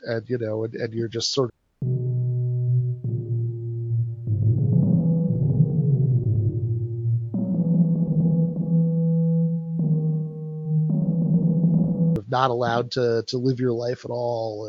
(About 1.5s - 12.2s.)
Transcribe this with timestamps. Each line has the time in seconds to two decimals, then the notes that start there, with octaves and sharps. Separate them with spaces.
1.82 B2
3.04 A#2
4.27 G#2
4.42 A#2
4.58 C#3
4.73 E3
4.83 F#3
4.93 E3
5.29 A#2
5.35 B2
5.43 C#3
5.50 D#3
5.70 C#3
5.90 B2
6.11 A#2
6.23 G#2
6.35 A#2
7.34 F#3
7.54 E3
7.74 E3
7.95 E3
8.07 D#3
8.20 E3
8.56 E3
9.79 D#3
10.90 F#3
11.02 E3
11.22 D#3
11.34 D#3
11.42 E3
11.63 E3
11.74 F#3
11.84 E3